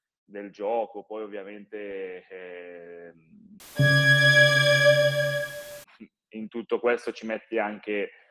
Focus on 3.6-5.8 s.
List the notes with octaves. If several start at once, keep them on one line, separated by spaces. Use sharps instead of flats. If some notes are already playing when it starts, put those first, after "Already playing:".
C#3 D5 G#6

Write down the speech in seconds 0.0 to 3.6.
del gioco. Poi ovviamente eh,